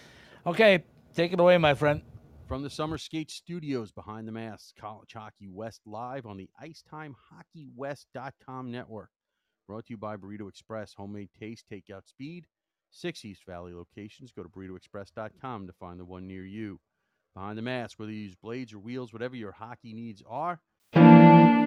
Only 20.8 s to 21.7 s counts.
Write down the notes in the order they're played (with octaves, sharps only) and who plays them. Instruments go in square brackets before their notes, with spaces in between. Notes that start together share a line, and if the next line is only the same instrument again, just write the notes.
[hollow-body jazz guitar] E3 F3 [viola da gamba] A#3 [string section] D4